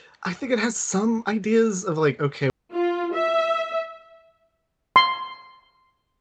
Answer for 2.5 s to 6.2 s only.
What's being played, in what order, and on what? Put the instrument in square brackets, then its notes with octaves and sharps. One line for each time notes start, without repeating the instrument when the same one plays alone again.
[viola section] F4
E5
[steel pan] C6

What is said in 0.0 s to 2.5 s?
I think it has some ideas of like, okay,